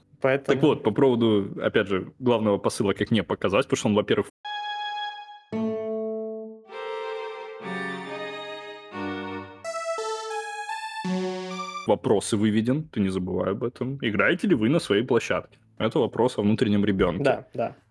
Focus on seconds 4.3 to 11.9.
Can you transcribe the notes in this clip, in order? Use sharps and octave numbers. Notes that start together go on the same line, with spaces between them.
G#5
A3
G4 A4 A#4 C5
C#3 F#3 G4 A#5 A6
D#4 G#4 D#5
G2 D4 F#4 A#4
E5
A4
G#5
A5
F#3
D6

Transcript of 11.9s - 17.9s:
вопросы выведен, ты не забывай об этом. Играете ли вы на своей площадке? Это вопрос о внутреннем ребенке. Да, да.